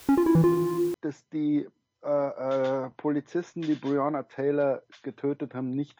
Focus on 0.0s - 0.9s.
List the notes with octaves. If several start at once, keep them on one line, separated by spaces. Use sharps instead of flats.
C#4
F4
E4
E3
F4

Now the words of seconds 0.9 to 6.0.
dass die äh, äh, Polizisten, die Breonna Taylor getötet haben, nicht